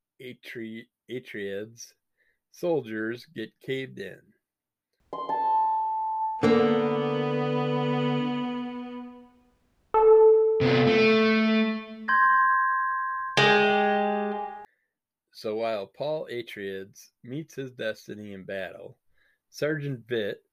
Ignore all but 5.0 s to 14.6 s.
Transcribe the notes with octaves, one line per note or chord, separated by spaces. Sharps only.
C6
A5
D3 A#3 B3
A4
C3 B3 F4
A3
C6 G6 G#6 A#6
G#3 G4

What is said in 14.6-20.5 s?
So while Paul Atreides meets his destiny in battle, Sergeant Vitt